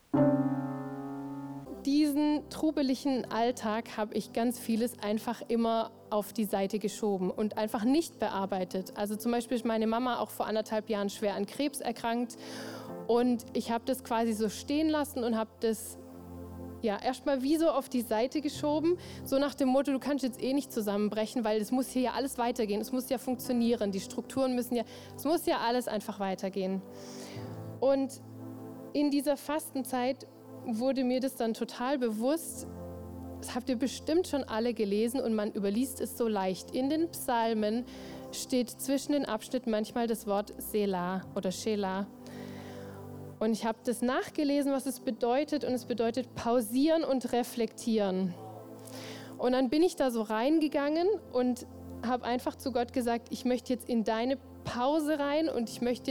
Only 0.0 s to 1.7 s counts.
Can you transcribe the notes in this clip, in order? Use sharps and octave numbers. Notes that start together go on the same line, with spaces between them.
C#3 C4 D4